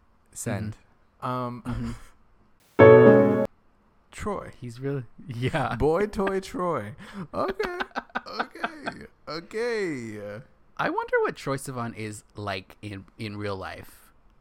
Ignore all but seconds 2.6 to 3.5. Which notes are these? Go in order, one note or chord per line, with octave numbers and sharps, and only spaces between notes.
B2 A4 C#5
G#3 C#4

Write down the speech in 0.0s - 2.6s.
Send. Mm-hmm. Um,